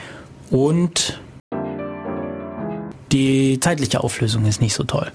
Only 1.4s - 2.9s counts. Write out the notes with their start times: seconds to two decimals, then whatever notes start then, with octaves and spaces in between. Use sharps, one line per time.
1.52 F2 D3 G3 A#3 E5
1.79 D5
2.05 F2 D3 G3 A#3 C#5
2.17 C#5
2.22 D5
2.40 E5
2.57 C#2 C#3 E3 G#3 E5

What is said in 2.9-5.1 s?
die zeitliche Auflösung ist nicht so toll.